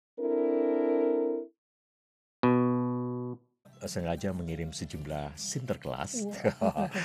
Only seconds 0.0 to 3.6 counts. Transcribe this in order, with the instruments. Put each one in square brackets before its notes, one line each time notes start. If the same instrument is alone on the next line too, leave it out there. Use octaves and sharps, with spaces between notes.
[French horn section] C4 D4 E4 A4 A#4
[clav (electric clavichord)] B2